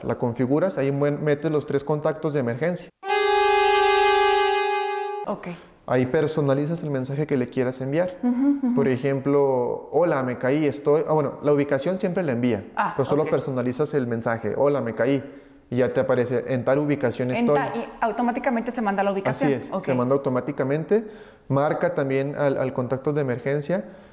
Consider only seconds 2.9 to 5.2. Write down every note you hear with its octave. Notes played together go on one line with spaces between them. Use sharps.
G4 G#4